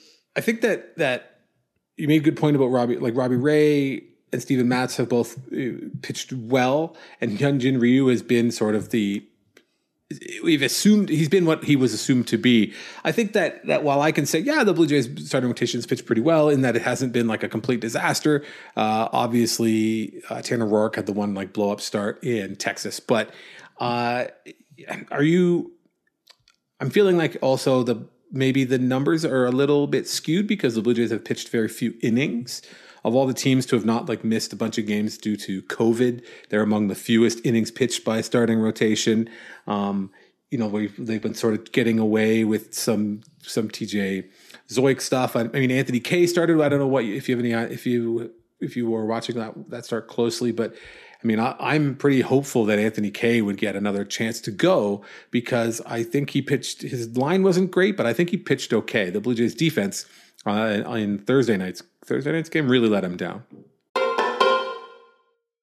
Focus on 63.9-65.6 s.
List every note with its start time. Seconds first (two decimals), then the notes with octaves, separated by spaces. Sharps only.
63.96 A#4 C5
64.18 A4 B4
64.40 A#4 C5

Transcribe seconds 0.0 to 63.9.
I think that that you made a good point about Robbie, like Robbie Ray and Steven Matz have both uh, pitched well, and Hyun-Jin Ryu has been sort of the we've assumed he's been what he was assumed to be. I think that that while I can say, yeah, the Blue Jays starting rotations pitched pretty well in that it hasn't been like a complete disaster. Uh, obviously, uh, Tanner Roark had the one like blow up start in Texas, but uh, are you? I'm feeling like also the maybe the numbers are a little bit skewed because the Blue Jays have pitched very few innings of all the teams to have not like missed a bunch of games due to COVID, they're among the fewest innings pitched by starting rotation. Um, you know, they've been sort of getting away with some some TJ Zeuch stuff. I, I, mean, Anthony Kay started. I don't know what if you have any if you if you were watching that that start closely, but I mean, I, am pretty hopeful that Anthony Kay would get another chance to go because I think he pitched. His line wasn't great, but I think he pitched okay. The Blue Jays defense uh, in Thursday night's Thursday night's game really let him down.